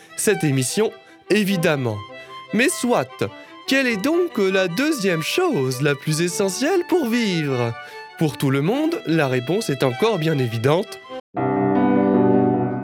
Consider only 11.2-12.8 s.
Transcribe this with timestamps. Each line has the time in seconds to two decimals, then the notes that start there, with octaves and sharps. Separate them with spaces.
11.36 C2 G2
11.56 C2
11.75 B3
11.95 D4
12.14 B2
12.34 B2
12.54 C2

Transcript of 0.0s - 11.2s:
Cette émission, évidemment. Mais soit, quelle est donc la deuxième chose la plus essentielle pour vivre? Pour tout le monde, la réponse est encore bien évidente,